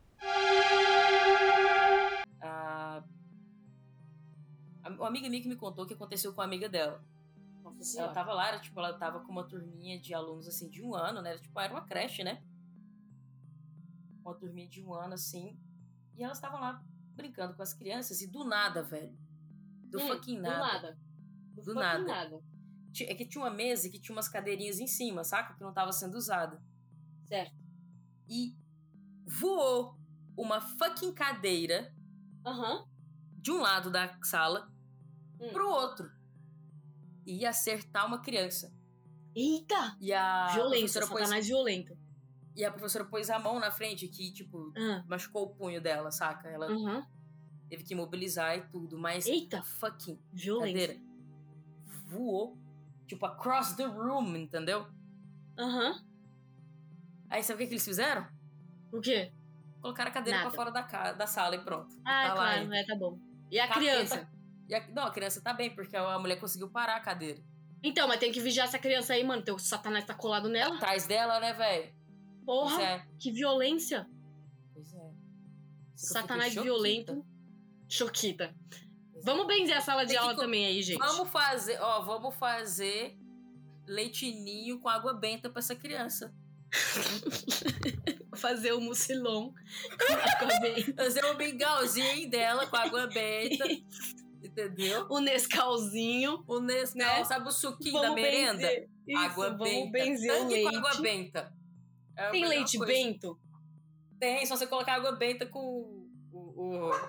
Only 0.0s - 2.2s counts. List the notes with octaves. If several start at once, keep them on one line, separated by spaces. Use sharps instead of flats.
G4 F5 G5 G#5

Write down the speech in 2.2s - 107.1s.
a. a- Uma amiga minha que me contou o que aconteceu com a amiga dela. Nossa Ela tava lá, era, tipo, ela tava com uma turminha de alunos, assim, de um ano, né? Era, tipo, era uma creche, né? Uma turminha de um ano, assim. E elas estavam lá brincando com as crianças e do nada, velho. Do Hum, fucking Do nada. nada. Do, Do nada. nada. É que tinha uma mesa que tinha umas cadeirinhas em cima, saca? Que não tava sendo usada. Certo. E voou uma fucking cadeira Aham. de um lado da sala Hum. pro outro. E ia acertar uma criança. Eita! E a Violência, professora pôs, violento. E a professora pôs a mão na frente que, tipo, Ah, machucou o punho dela, saca? Ela Aham. teve que imobilizar e tudo, mas Eita! fucking Violência. cadeira voou, tipo, across the room, entendeu? Aham. Aí sabe o que, eles fizeram? O quê? Colocaram a cadeira Nada. pra fora da, da sala e pronto. Ah, Tá lá claro, ainda. é, tá bom. E a Capeta. criança? E a- não, a criança tá bem, porque a mulher conseguiu parar a cadeira. Então, mas tem que vigiar essa criança aí, mano. Teu satanás tá colado nela. Atrás dela, né, velho? Porra, Pois é. que violência. Pois é. Satanás violento. Choquita. choquita. Vamos benzer a sala de Tem que aula também aí, gente. Vamos fazer, ó, vamos fazer leitinho com água benta pra essa criança. fazer o mucilon com Fazer um mingauzinho dela com água benta. entendeu? o Nescauzinho. O Nescau, Né? sabe o suquinho da merenda? benzer. Isso, água vamos benta. benzer o leite. com água benta. É Tem leite coisa. bento? Tem, só você colocar água benta com o, o,